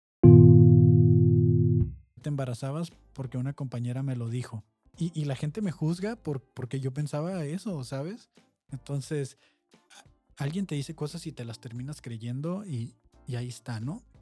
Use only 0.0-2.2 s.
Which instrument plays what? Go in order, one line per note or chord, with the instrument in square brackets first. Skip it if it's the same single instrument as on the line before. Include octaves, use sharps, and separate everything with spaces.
[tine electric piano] G2 A#2 D#3 B3 F4